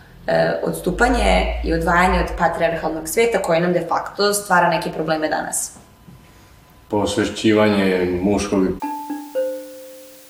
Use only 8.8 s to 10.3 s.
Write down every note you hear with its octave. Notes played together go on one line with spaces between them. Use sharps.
D4 A5
D4
C5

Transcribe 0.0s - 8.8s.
e, odstupanje i odvajanje od patriarhalnog sveta koji nam de facto stvara neke probleme danas? Posvešćivanje muškog